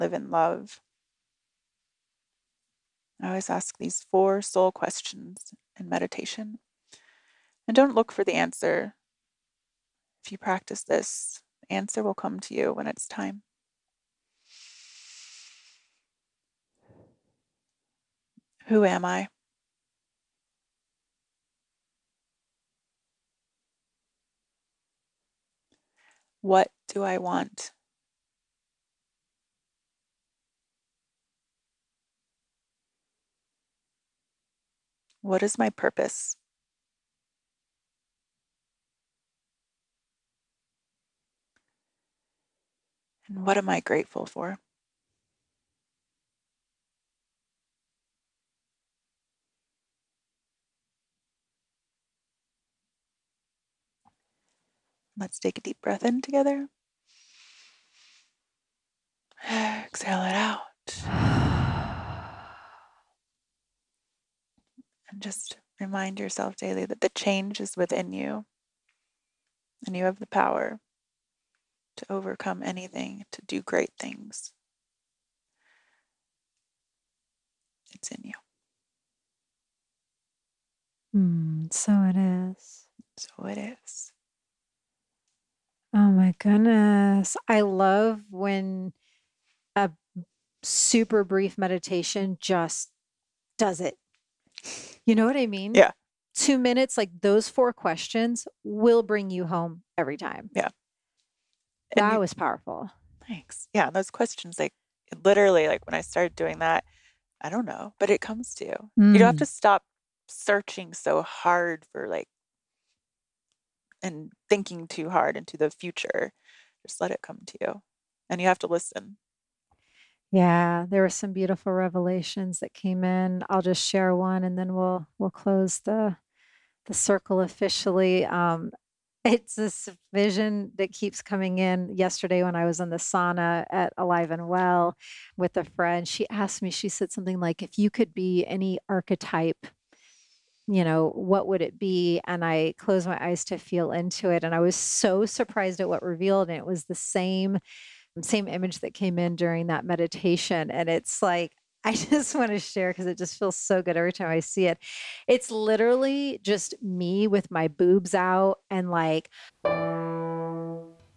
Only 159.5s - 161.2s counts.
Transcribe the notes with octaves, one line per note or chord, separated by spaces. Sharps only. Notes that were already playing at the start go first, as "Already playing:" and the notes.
E3 D5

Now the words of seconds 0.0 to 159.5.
live in love, I always ask these four soul questions in meditation. And don't look for the answer. If you practice this, the answer will come to you when it's time. Who am I? What do I want? What is my purpose? And what am I grateful for? Let's take a deep breath in together. Exhale it out. And just remind yourself daily that the change is within you and you have the power to overcome anything, to do great things. It's in you. Mm, so it is. So it is. Oh my goodness. I love when a super brief meditation just does it. You know what I mean? Yeah. Two minutes, like those four questions will bring you home every time. Yeah. And That you- was powerful. Thanks. Yeah, those questions, like literally, like when I started doing that, I don't know, but it comes to you. You don't have Mm. to stop searching so hard for like and thinking too hard into the future. Just let it come to you. And you have to listen. Yeah, there were some beautiful revelations that came in. I'll just share one and then we'll we'll close the the circle officially. Um it's this vision that keeps coming in. Yesterday when I was in the sauna at Alive and Well with a friend, she asked me, she said something like, if you could be any archetype, you know, what would it be? And I closed my eyes to feel into it. And I was so surprised at what revealed. And it was the same same image that came in during that meditation. And it's like, I just want to share because it just feels so good every time I see it. It's literally just me with my boobs out and like